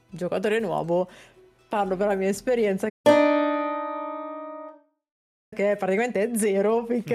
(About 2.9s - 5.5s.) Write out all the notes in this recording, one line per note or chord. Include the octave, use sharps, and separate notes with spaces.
D4 D#4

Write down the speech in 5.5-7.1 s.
che è praticamente zero finché